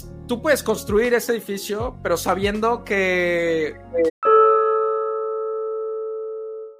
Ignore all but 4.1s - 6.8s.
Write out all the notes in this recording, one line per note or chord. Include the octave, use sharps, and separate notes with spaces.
A4 C#5 D#6 E6